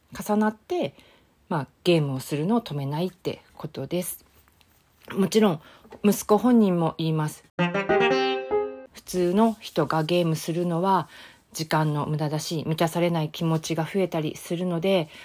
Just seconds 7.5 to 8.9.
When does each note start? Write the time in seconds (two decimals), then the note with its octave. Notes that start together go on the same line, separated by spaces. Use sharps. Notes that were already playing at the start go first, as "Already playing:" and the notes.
7.59 F3
7.74 G3
7.89 G#3 G4
8.00 A#3
8.10 C4
8.51 G#4